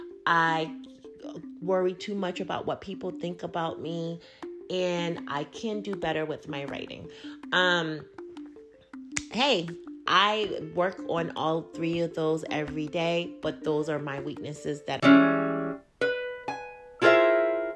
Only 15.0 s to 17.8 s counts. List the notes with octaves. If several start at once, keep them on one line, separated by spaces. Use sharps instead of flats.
E3 G3 G#3 C#4
B4
G#5
E4 F4 G#4 A#4 C5 E5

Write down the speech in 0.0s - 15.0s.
I worry too much about what people think about me and I can do better with my writing. Um, hey, I work on all three of those every day, but those are my weaknesses that